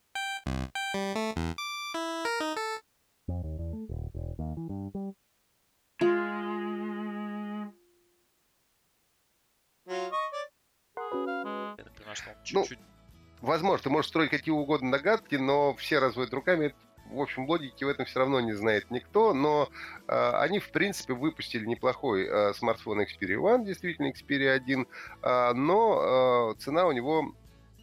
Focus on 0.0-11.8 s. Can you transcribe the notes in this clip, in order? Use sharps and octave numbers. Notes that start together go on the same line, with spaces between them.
G5
C2
G5
G3
A3
E2
D6
E4
A#4
D#4
A4
F2
D#2
E2
A3
D#1
E1
D#2
E3
G2
G3
G#3 F4
F#3 F4
D#5 C#6
C#5 D5
G#4 A#4 F#5 C6
C#4 F#4 B4
F5
G#3